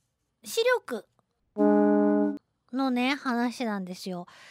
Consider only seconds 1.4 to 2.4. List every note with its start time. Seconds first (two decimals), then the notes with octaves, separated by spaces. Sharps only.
1.58 G#3 D4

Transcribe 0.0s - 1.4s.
視力